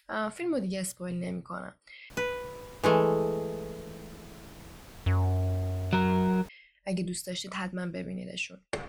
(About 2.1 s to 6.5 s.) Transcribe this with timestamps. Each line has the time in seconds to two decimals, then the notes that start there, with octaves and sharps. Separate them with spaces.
2.17 B4
2.84 E3 G#3 A3
5.06 F#2
5.93 F#3 A#4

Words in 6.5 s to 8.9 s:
اگه دوست داشتید حتما ببینیدشون.